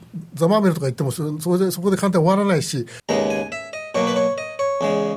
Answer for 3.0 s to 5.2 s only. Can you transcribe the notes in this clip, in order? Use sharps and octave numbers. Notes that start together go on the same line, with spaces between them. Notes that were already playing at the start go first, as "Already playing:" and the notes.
D#2 C#3 G#3 B3 A#5
G#5
E5
D#5
B2 F#3 A#3 C#5
B4
C#5
D#5
C#5
E2 C#3 G#3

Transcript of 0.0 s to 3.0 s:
ざまあめるとか言ってもそこで、そこで簡単に終わらないし、